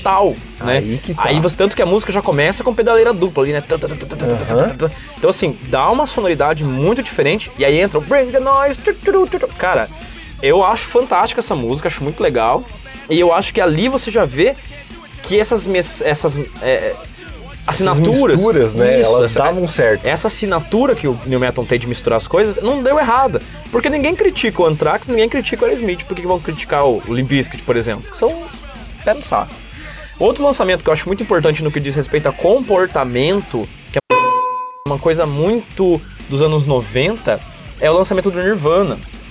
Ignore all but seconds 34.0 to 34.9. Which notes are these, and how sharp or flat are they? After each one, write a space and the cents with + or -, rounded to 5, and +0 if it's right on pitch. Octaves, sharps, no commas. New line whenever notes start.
B4 +35